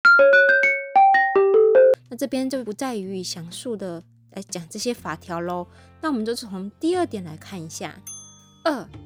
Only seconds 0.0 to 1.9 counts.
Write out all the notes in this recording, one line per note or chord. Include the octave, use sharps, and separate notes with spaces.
F6
C#5
F#6
G6
C#7
G5
A#6
G4
A4
C5